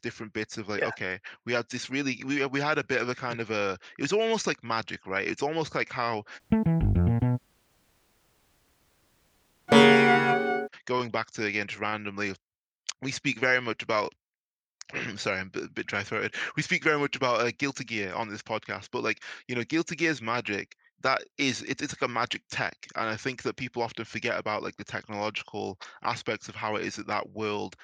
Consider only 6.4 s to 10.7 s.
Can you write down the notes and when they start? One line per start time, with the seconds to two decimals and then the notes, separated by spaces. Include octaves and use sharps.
6.52 A3
6.66 E3
6.81 G1
6.95 F2
7.07 A#2
7.22 B2
9.72 C#3 A#3 G4 F#5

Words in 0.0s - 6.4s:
different bits of like, yeah, okay, we had this really we we had a bit of a kind of a it was almost like magic, right? It's almost like how